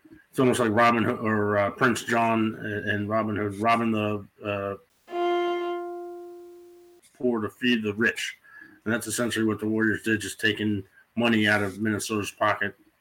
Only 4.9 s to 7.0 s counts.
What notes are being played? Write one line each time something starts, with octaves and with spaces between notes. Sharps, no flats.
F4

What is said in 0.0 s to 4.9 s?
It's almost like Robin Hood or uh, Prince John and, Robin Hood, robbing the uh,